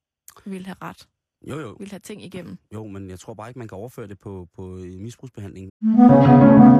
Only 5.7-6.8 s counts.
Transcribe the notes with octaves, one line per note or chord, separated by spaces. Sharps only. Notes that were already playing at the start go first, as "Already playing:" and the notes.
A3
B3
C#3 C#4
C#3 B3
A3 C#4
C#3 B3